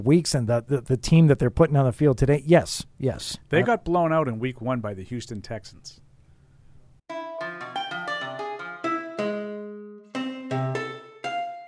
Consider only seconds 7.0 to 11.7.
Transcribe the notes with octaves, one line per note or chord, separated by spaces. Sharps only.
E4
F3
B2
G5
F3
D5
C3
G#4
F3
E4
G#3
C4
C3
A4
F5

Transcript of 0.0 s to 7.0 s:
weeks and the, the, the team that they're putting on the field today, yes, yes, They Uh, got blown out in Week One by the Houston Texans.